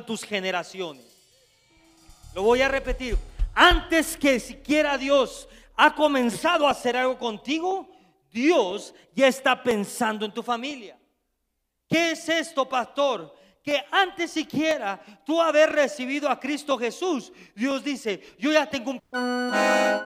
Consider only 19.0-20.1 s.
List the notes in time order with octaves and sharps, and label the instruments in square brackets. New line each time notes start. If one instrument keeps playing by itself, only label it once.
[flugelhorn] B3 [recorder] F#6
[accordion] G#3 [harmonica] B3 D#4 E4 [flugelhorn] C4